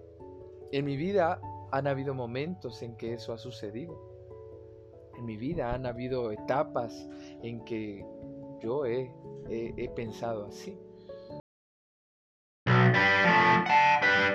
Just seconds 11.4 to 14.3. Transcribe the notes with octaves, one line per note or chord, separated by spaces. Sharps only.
B1
G3 B4
F3 A3
F#5 A5
G3 B4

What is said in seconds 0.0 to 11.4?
En mi vida han habido momentos en que eso ha sucedido. En mi vida han habido etapas en que yo he, he pensado así.